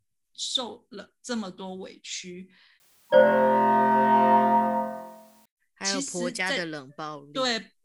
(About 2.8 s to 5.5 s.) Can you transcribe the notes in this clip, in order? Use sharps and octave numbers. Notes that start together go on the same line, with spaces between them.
C3 F3 A3 C5 D5 A#5